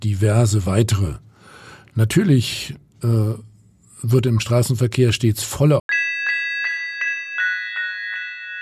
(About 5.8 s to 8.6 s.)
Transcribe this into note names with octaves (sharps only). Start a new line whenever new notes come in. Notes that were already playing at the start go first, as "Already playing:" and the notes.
G#6 B6 E7
G#6 B6 E7
G#6 B6 E7
G#6 B6 E7
F#6 A#6 E7
F#6 A#6 E7
F#6 A#6 E7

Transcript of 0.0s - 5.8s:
diverse weitere. Natürlich äh, wird im Straßenverkehr stets volle